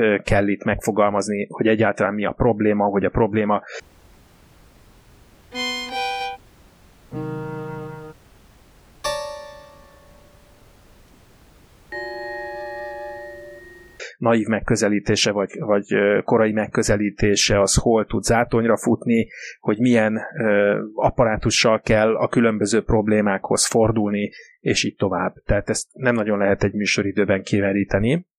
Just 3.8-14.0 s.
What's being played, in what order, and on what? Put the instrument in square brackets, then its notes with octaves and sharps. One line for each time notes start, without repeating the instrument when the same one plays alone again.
[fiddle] B3 C6
B4 G5
[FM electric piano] C3 F#3 D#4 [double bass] D#3
[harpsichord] C#5 D5 A5 A#5
[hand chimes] F4 F#4 [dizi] D5 [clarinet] G#5 [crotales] A#6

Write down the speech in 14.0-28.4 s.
naív megközelítése, vagy, vagy korai megközelítése, az hol tud zátonyra futni, hogy milyen apparátussal kell a különböző problémákhoz fordulni, és így tovább. Tehát ezt nem nagyon lehet egy műsoridőben kimeríteni.